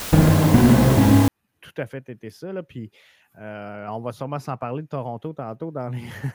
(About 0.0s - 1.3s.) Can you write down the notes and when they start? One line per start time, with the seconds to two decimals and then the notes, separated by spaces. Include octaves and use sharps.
0.13 F#1 G2 D#3
0.54 B2 A#3 B3
0.67 B1 C3 G#3
0.97 G#2 C#4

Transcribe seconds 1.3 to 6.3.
tout, à fait été ça. Là. Puis euh, on va sûrement s'en parler de Toronto tantôt dans les,